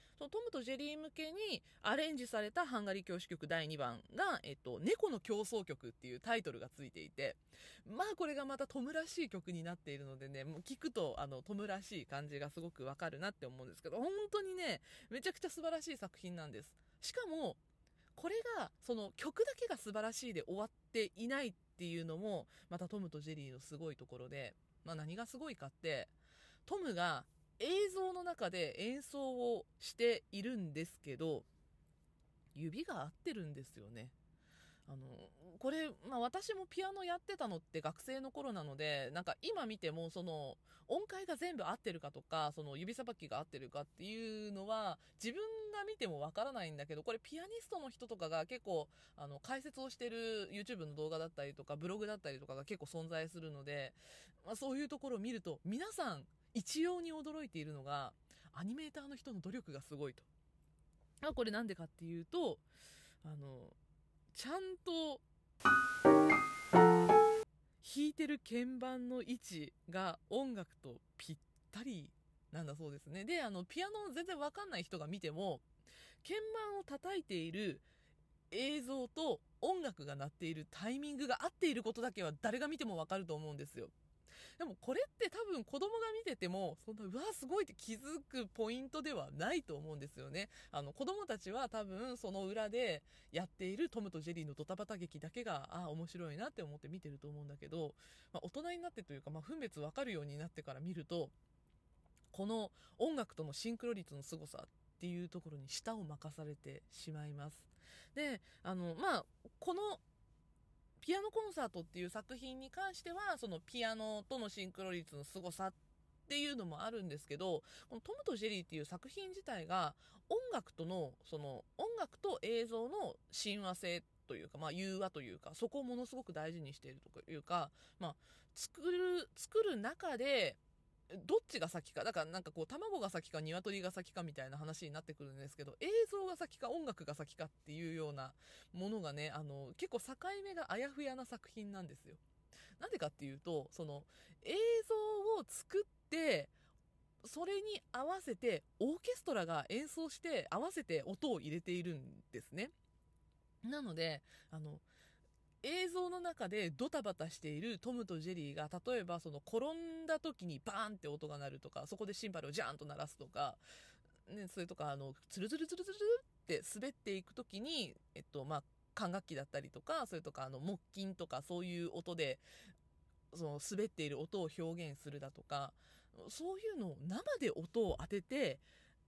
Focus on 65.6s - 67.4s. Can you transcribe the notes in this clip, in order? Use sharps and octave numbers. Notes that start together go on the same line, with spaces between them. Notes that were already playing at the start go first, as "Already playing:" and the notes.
D#6 F#6
D#3 G4 A#4 C#5
D#6 C7
F3 F4 A4 F#5 A#5
A4 G#5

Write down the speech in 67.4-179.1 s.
弾いてる鍵盤の位置が音楽とぴったりなんだそうですね。で、あの、ピアノ全然わかんない人が見ても、鍵盤を叩いている映像と音楽が鳴っているタイミングが合っていることだけは誰が見てもわかると思うんですよ。でもこれって多分子供が見てても、そんな、うわ、すごいって気づくポイントではないと思うんですよね。あの、子供たちは多分その裏でやっているトムとジェリーのドタバタ劇だけが、ああ、面白いなって思って見てると思うんだけど、まあ、大人になってというか、まあ、分別わかるようになってから見ると、この音楽とのシンクロ率の凄さっていうところに舌を任されてしまいます。で、あの、まあ、このピアノコンサートっていう作品に関しては、そのピアノとのシンクロ率の凄さっていうのもあるんですけど、このトムとジェリーっていう作品自体が音楽との、その音楽と映像の親和性というか、まあ、融和というか、そこをものすごく大事にしているというか、まあ、作る、作る中で、どっちが先か。だからなんかこう卵が先か鶏が先かみたいな話になってくるんですけど映像が先か音楽が先かっていうようなものがねあの結構境目があやふやな作品なんですよ。なんでかっていうとその映像を作ってそれに合わせてオーケストラが演奏して合わせて音を入れているんですね。なのであの映像の中でドタバタしているトムとジェリーが例えばその転んだ時にバーンって音が鳴るとかそこでシンバルをジャーンと鳴らすとか、ね、それとかあのツルツルツルツルって滑っていく時に、えっとまあ、管楽器だったりとかそれとかあの木琴とかそういう音でその滑っている音を表現するだとかそういうのを生で音を当てて